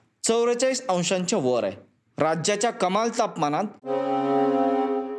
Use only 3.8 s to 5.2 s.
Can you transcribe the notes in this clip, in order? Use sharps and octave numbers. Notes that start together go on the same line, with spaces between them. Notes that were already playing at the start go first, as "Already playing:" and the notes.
C#3 C4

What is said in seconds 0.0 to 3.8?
चौवेचाळीस अंशांच्या वर आहे. राज्याच्या कमाल तापमानात